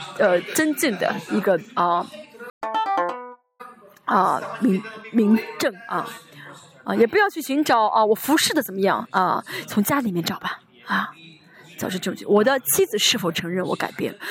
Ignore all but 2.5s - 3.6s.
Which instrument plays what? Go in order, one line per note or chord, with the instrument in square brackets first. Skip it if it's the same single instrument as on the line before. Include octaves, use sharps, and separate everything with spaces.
[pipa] A3
A4
G4
F3
B3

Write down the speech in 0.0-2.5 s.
呃真正的一个啊